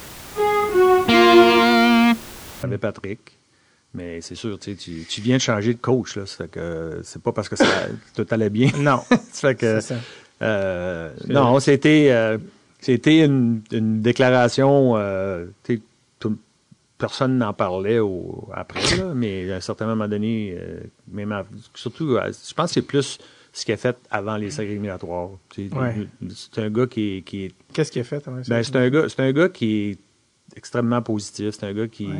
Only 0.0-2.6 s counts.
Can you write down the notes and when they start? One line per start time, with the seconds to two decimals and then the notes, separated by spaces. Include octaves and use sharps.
0.37 G#4
0.73 F#4
1.09 A#3 F4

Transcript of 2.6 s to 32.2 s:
avait Patrick. Mais c'est sûr, tu, tu viens de changer de coach. Là, ça fait que c'est pas parce que ça, tout allait bien. Non. ça fait que, ça. euh, non, c'était euh, c'était une, une déclaration. Euh, tu sais, tout- personne n'en parlait au, après, là, mais à un certain moment donné, euh, même à- surtout, euh, je pense que c'est plus ce qu'il a fait avant les séries éliminatoires. Ouais. C'est un gars qui est, qui est Qu'est-ce qu'il a fait? Ben, c'est un gars, c'est un gars qui est extrêmement positif. C'est un gars qui Ouais.